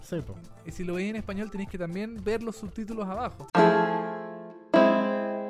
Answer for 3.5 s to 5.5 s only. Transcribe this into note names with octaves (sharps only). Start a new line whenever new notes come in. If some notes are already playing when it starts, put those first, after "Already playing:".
F3 A3 C#4 E4 G#4
G#3 C4 E4